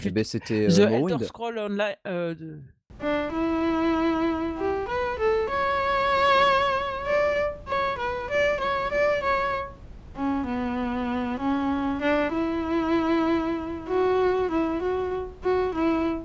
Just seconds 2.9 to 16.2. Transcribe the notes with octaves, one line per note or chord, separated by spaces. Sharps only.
D4
E4
G4
B4
A4
C#5
D5
C#5
B4
D5
C#5
D5
C#5
C#4
B3
C#4
D4
E4
F#4
E4
F#4
F#4
E4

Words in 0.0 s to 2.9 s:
Eh ben, C'était The Morrowind. Elder Scroll Online. de-